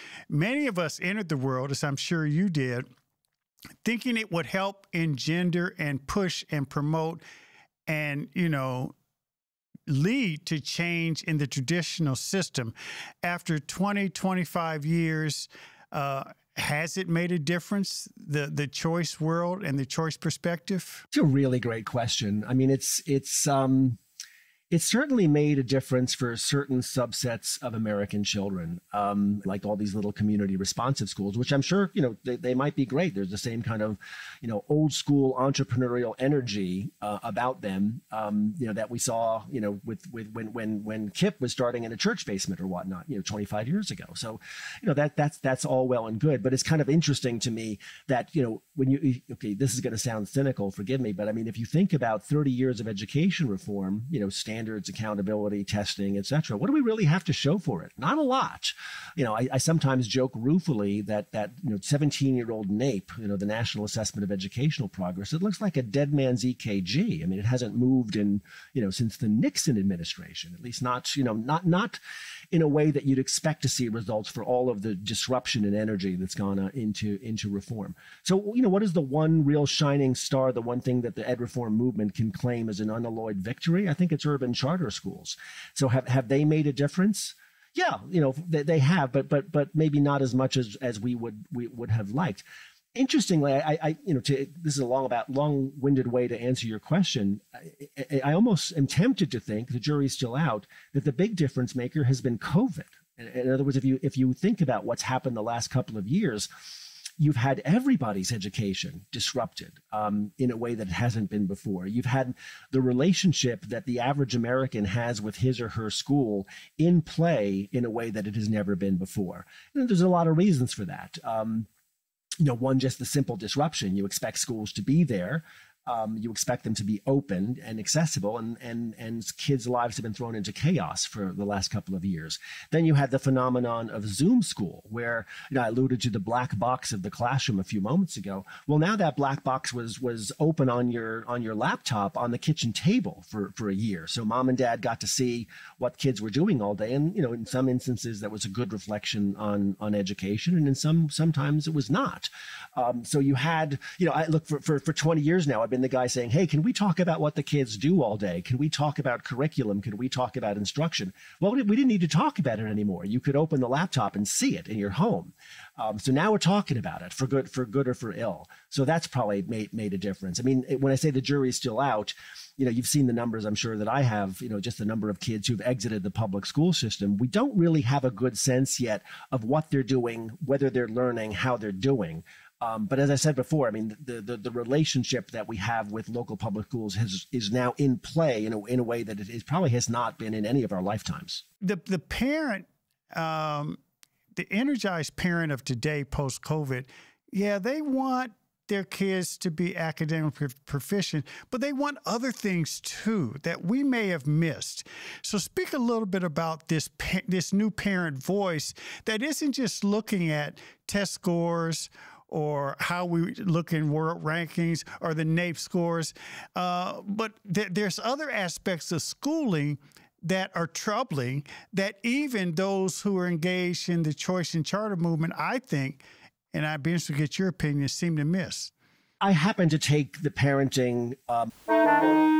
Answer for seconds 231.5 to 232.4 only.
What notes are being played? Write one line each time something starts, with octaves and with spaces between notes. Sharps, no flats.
A3 D#4
D#3 D4
F2 D#4